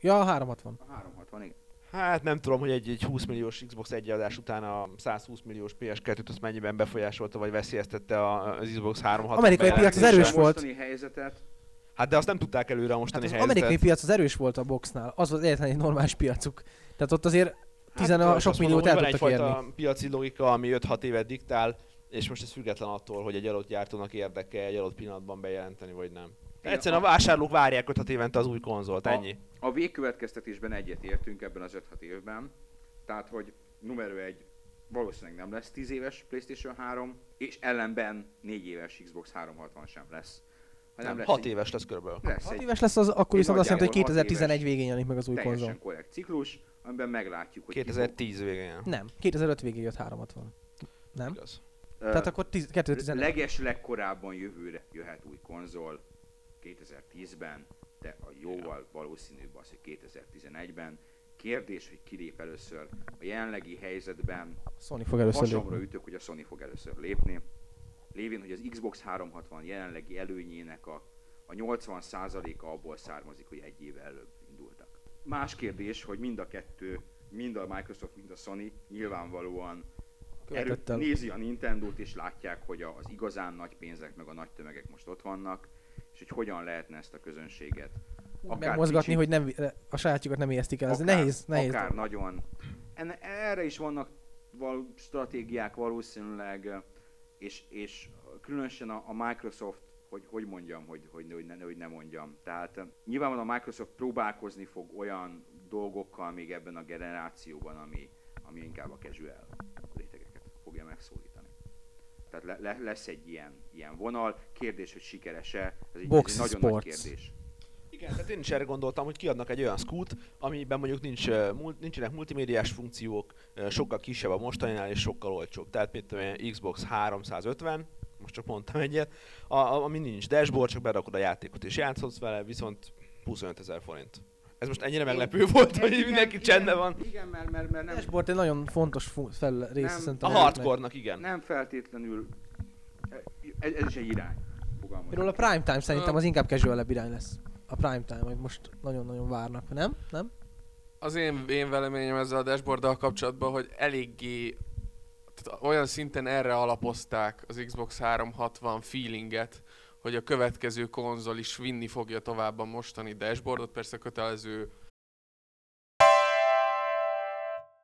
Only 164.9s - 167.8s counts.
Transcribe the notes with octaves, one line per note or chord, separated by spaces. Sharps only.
D5 E5 G5 C6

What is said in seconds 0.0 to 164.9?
Ja, a 360. A 360, igen. Hát nem tudom, hogy egy, egy 20 milliós Xbox egyadás után a 120 milliós PS2-t azt mennyiben befolyásolta, vagy veszélyeztette a- az Xbox 360 Amerikai piac az erős a volt. mostani helyzetet, Hát de azt nem tudták előre a Hát mostani az helyzetet. amerikai piac az erős volt a boxnál. Az volt egyetlen egy normális piacuk. Tehát ott azért tizen Hát, a sok milliót el tudtak Van egyfajta érni. piaci logika, ami 5-6 évet diktál, és most ez független attól, hogy egy adott gyártónak érdeke egy adott pillanatban bejelenteni, vagy nem. Egyszerűen a vásárlók várják 5-6 évente az új konzolt, A- ennyi. A végkövetkeztetésben egyet értünk ebben az 5-6 évben, tehát hogy numero egy valószínűleg nem lesz 10 éves PlayStation 3, és ellenben 4 éves Xbox 360 sem lesz. hanem Nem, lesz 6 egy- éves lesz körülbelül. Lesz 6 egy éves lesz, az, akkor viszont azt jelenti, hogy nagyjából hat 2011 éves. végén jelenik meg az új konzol. teljesen korrekt ciklus, amiben meglátjuk, hogy 2010 végén. Nem, 2005 végén jött 360. Nem? Igaz. Tehát akkor 10, 2011. leges legkorábban jövőre jöhet új konzol 2010-ben, de a jóval valószínűbb az, hogy 2011-ben. Kérdés, hogy kilép először. A jelenlegi helyzetben Sony fog először lépni. ütök, hogy a Sony fog először lépni. Lévén, hogy az Xbox 360 jelenlegi előnyének a, a 80%-a abból származik, hogy egy éve előbb indultak. Más kérdés, hogy mind a kettő, mind a Microsoft, mind a Sony nyilvánvalóan erő, Követettel. nézi a Nintendo-t és látják, hogy az igazán nagy pénzek meg a nagy tömegek most ott vannak, és hogy hogyan lehetne ezt a közönséget Megmozgatni, kicsit- hogy nem, a sajátjukat nem ijesztik el. Ez akár, nehéz, nehéz. Akár dolog. nagyon. Enne, erre is vannak val, stratégiák valószínűleg, és, és különösen a, a Microsoft, hogy, hogy mondjam, hogy, hogy, hogy, ne, hogy ne mondjam. Tehát eh, nyilvánvalóan a Microsoft próbálkozni fog olyan dolgokkal még ebben a generációban, ami, ami inkább a casual fogja megszólítani. Tehát le, le, lesz egy ilyen, ilyen vonal. Kérdés, hogy sikeres-e, ez egy, Box ez egy nagyon Sports. nagy kérdés. Igen, tehát én is erre gondoltam, hogy kiadnak egy olyan scoot, amiben mondjuk nincs, nincsenek multimédiás funkciók, sokkal kisebb a mostaninál és sokkal olcsóbb. Tehát mit tudom én, Xbox 350, most csak mondtam egyet, a, a, ami nincs dashboard, csak berakod a játékot és játszhatsz vele, viszont 25 ezer forint. Ez most ennyire meglepő volt, hogy Igen, mindenki igen, csendben van. Igen, mert, mert, mert A nem, dashboard egy nagyon fontos fu- fel része Nem, A szerintem. Nem, hardcore-nak igen. nem feltétlenül, ez, ez is egy irány. Például a prime time szerintem az inkább casual irány lesz. A prime time, hogy most nagyon-nagyon várnak, nem? Nem? Az én, én véleményem ezzel a dashboarddal kapcsolatban, hogy eléggé tehát olyan szinten erre alapozták az Xbox 360 feelinget, hogy a következő konzol is vinni fogja tovább a mostani dashboardot, persze kötelező